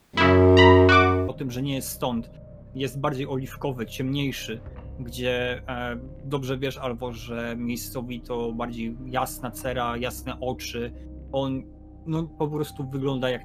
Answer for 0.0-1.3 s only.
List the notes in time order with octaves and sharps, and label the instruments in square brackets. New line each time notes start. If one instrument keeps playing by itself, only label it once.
[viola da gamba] F#2 [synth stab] C#3 E4
[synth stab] A#5 B5
F#4 D6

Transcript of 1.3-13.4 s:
o tym, że nie jest stąd. Jest bardziej oliwkowy, ciemniejszy, gdzie e, dobrze wiesz albo, że miejscowi to bardziej jasna cera, jasne oczy. On no, po prostu wygląda jak